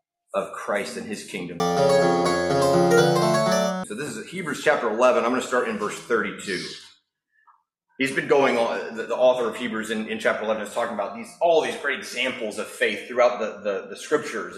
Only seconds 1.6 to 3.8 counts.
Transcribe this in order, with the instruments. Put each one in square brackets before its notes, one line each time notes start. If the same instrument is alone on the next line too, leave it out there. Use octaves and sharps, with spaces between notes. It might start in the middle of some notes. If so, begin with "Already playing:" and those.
Already playing: [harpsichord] F2 D5
C#3
C#5
F2
F2 C#5
C#3
C5
F2
A#4
D3 B4
C5
A3
C#5
F#3
D5